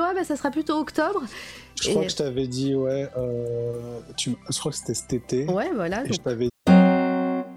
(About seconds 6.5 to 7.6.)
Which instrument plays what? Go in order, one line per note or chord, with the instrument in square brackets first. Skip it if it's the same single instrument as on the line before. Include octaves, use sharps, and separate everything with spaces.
[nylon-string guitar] F#3 C4 A#4 D#5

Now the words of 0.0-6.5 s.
ouais bah ça sera plutôt octobre. Je crois que je t'avais dit, ouais, euh, tu, je crois que c'était cet été. Ouais voilà, Et donc je t'avais